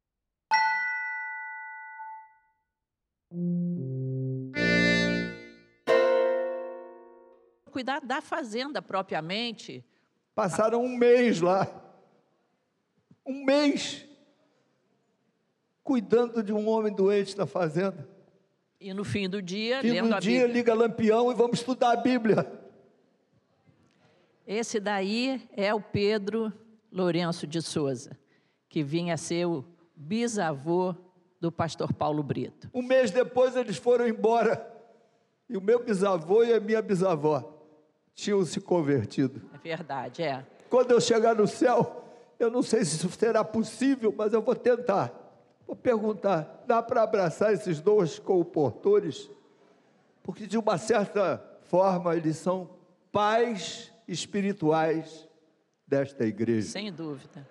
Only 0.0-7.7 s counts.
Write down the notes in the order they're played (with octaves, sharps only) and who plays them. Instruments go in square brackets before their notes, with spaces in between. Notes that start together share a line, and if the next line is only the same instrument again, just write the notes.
[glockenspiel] A5 F#6 B6
[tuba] F3
C3
[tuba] A#1 [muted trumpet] D4
[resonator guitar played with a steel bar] B3 F4 F#4 A#4 C5 E5